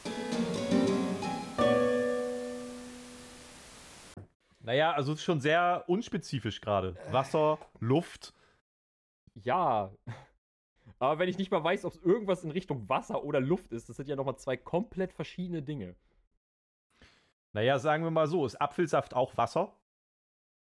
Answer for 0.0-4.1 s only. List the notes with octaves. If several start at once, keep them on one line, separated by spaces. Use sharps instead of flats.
A3 B3 G#4
D#2 F3 F#3 G#3 A#3
B3 C5 C#5
A#2 C#3 F3 G3 A#3 C4
C3 F#3 G#3
E3 C4 G#5
B3 C#5 D5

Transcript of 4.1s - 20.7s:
Naja, also es ist schon sehr unspezifisch gerade. Wasser, Luft. Ja. Aber wenn ich nicht mal weiß, ob es irgendwas in Richtung Wasser oder Luft ist, das sind ja nochmal zwei komplett verschiedene Dinge. Naja, sagen wir mal so, ist Apfelsaft auch Wasser?